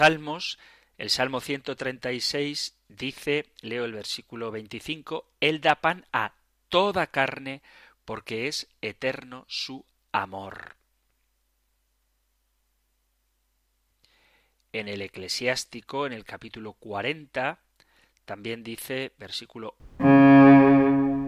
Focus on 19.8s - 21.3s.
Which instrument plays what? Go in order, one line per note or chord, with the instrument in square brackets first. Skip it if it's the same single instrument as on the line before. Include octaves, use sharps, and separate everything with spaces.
[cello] C#3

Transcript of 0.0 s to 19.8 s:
Salmos, el Salmo 136 dice, leo el versículo 25, Él da pan a toda carne porque es eterno su amor. En el eclesiástico, en el capítulo 40, también dice, versículo